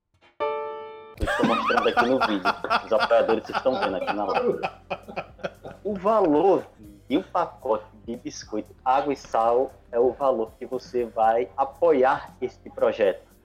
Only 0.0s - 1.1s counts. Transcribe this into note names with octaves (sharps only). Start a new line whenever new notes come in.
A4 D5